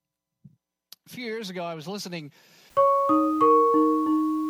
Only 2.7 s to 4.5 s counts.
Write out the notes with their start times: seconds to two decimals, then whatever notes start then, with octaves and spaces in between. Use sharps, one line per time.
2.77 C#5 C#6
3.09 D#4 D#6
3.41 A#4 C#6
3.74 D#4
4.06 D#4